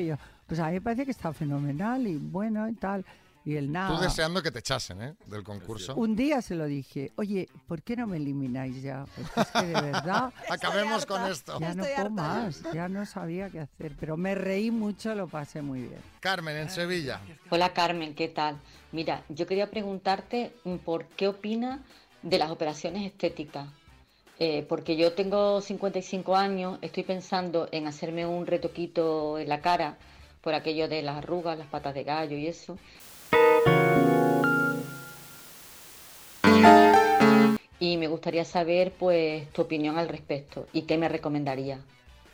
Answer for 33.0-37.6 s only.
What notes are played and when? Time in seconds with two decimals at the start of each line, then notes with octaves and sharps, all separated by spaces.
33.33 D#4 A#4 B4 A5
33.66 C#3 E3 F4 F#4 C#5
33.96 B3 C#4
34.44 F6
36.44 G2 A3
36.63 D#4 G#4 F5 A5
36.94 A4 G5
37.20 C#3 A3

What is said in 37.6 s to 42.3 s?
Y me gustaría saber pues tu opinión al respecto y qué me recomendaría.